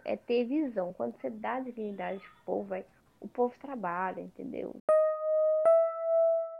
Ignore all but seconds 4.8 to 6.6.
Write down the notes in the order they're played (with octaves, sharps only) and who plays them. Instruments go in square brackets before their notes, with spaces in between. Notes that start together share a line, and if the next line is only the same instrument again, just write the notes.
[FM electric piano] D#5
E5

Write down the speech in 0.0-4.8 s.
É ter visão. Quando você dá dignidade pro povo, véi, o povo trabalha, entendeu?